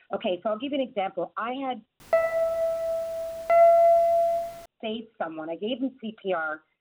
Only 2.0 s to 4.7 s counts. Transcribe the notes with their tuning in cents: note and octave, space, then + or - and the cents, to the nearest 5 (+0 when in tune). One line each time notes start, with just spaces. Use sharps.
E5 +0
E5 +45